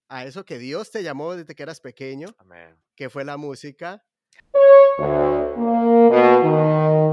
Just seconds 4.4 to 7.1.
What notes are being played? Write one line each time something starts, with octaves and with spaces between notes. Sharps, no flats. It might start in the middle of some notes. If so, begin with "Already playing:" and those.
C#5
D2
A#3
B2
D#3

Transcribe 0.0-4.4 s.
A eso que Dios te llamó desde que eras pequeño, que fue la música.